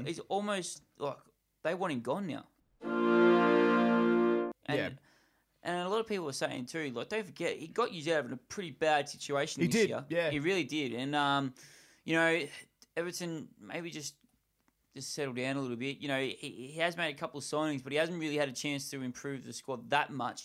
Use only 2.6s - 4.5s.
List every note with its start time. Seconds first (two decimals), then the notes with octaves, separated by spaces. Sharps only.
2.84 F3 A#3 D4 F4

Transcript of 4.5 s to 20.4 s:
And, Yeah. And a lot of people are saying too, like don't forget, he got you out of a pretty bad situation. He this did, year. yeah. he really did. And um, you know, Everton maybe just just settle down a little bit. You know, he, he has made a couple of signings, but he hasn't really had a chance to improve the squad that much.